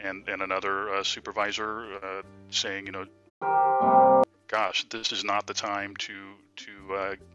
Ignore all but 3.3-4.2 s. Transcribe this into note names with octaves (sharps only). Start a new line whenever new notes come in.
G4 A#4 C5
C3 G3 A#3